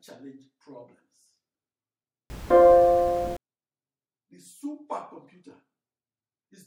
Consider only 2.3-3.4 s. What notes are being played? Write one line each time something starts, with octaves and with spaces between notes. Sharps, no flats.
F4 C5 D5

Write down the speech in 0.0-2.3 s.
challenge problems.